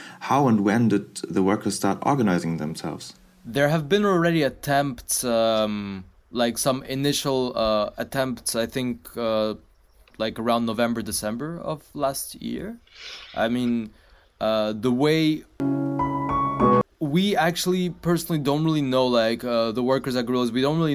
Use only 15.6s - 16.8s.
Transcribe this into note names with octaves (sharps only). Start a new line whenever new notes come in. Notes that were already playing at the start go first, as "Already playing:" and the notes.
Already playing: C#3 F#3 C#4 E4
B5
C#6
B2 G#3 B3 C#6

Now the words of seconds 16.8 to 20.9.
we actually personally don't really know like uh, the workers at gorillas we don't really